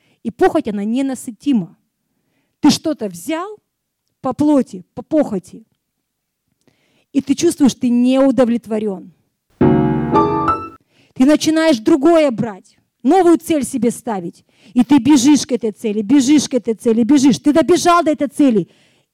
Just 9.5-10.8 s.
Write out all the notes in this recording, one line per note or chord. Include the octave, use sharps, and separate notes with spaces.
C#2 D#3 F#3 A#3
F#1 E2 G#4 A5 D6
E6